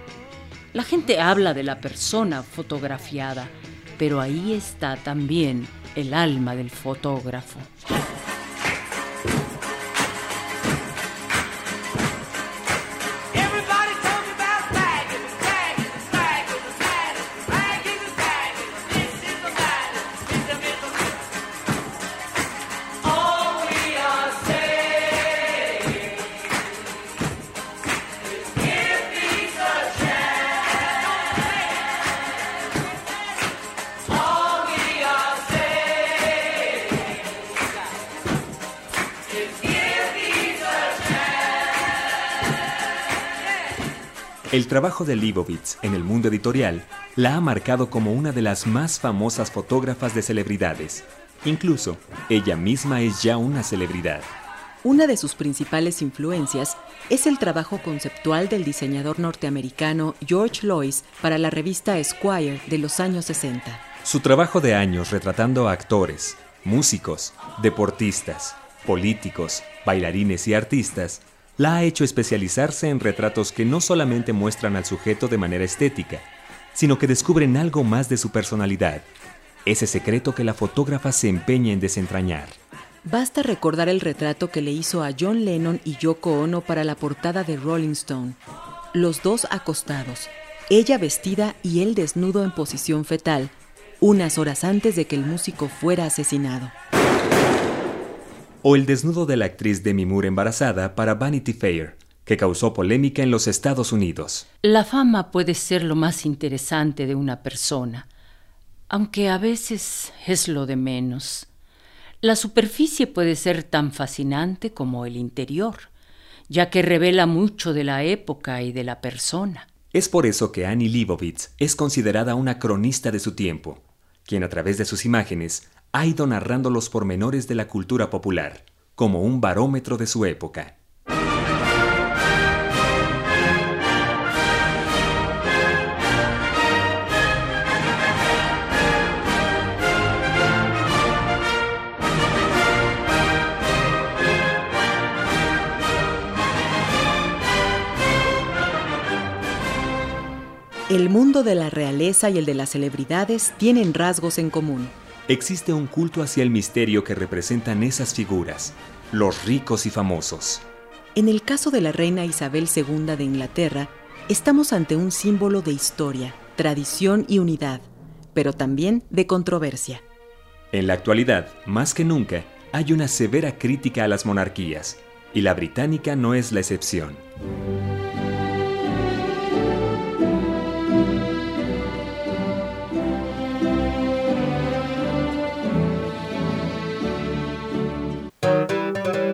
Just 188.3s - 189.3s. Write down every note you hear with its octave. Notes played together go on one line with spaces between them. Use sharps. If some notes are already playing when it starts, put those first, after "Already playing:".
D#3 F#3
E3 G3
G3
F#3
E3 G3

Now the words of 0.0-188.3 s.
La gente habla de la persona fotografiada, pero ahí está también el alma del fotógrafo. El trabajo de Leibovitz en el mundo editorial la ha marcado como una de las más famosas fotógrafas de celebridades. Incluso, ella misma es ya una celebridad. Una de sus principales influencias es el trabajo conceptual del diseñador norteamericano George Lois para la revista Esquire de los años 60. Su trabajo de años retratando a actores, músicos, deportistas, políticos, bailarines y artistas la ha hecho especializarse en retratos que no solamente muestran al sujeto de manera estética, sino que descubren algo más de su personalidad, ese secreto que la fotógrafa se empeña en desentrañar. Basta recordar el retrato que le hizo a John Lennon y Yoko Ono para la portada de Rolling Stone. Los dos acostados, ella vestida y él desnudo en posición fetal, unas horas antes de que el músico fuera asesinado o el desnudo de la actriz Demi Moore embarazada para Vanity Fair, que causó polémica en los Estados Unidos. La fama puede ser lo más interesante de una persona, aunque a veces es lo de menos. La superficie puede ser tan fascinante como el interior, ya que revela mucho de la época y de la persona. Es por eso que Annie Leibovitz es considerada una cronista de su tiempo, quien a través de sus imágenes ha ido narrando los pormenores de la cultura popular, como un barómetro de su época. El mundo de la realeza y el de las celebridades tienen rasgos en común existe un culto hacia el misterio que representan esas figuras, los ricos y famosos. En el caso de la reina Isabel II de Inglaterra, estamos ante un símbolo de historia, tradición y unidad, pero también de controversia. En la actualidad, más que nunca, hay una severa crítica a las monarquías, y la británica no es la excepción.